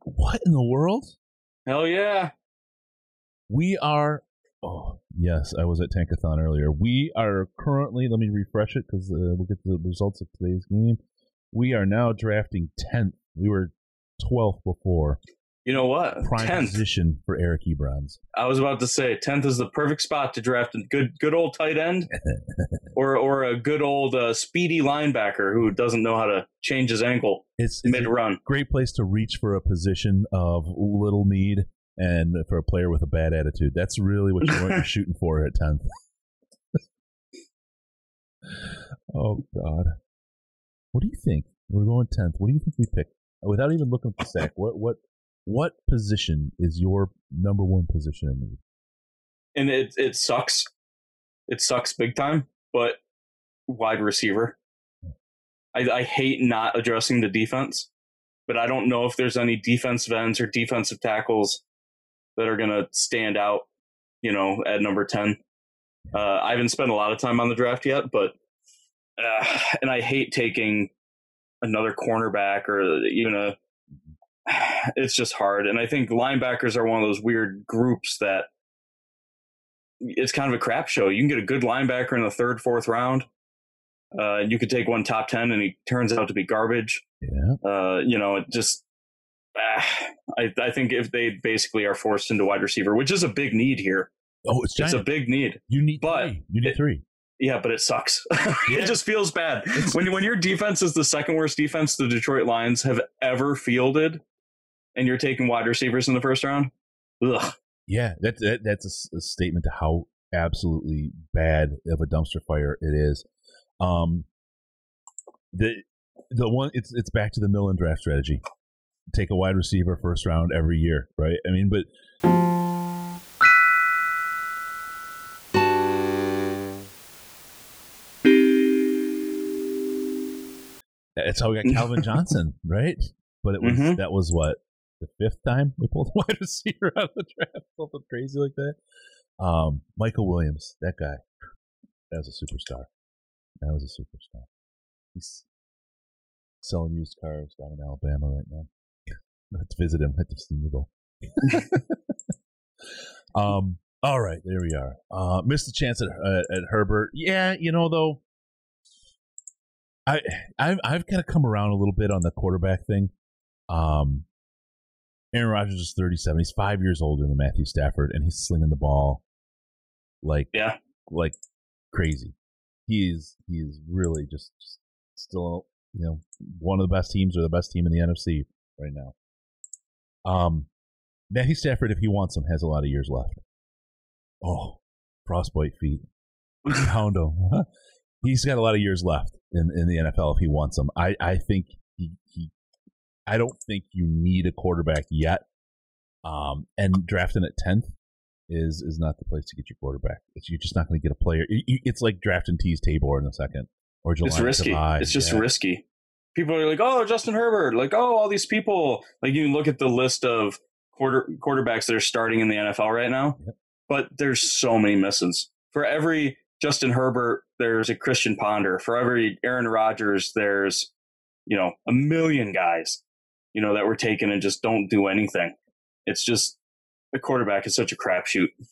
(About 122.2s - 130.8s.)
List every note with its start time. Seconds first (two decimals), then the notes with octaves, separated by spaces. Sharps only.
122.24 F3
123.41 E6 F#6 B6 D#7
125.54 G2 F#4 A5
128.25 C4 D#4 G4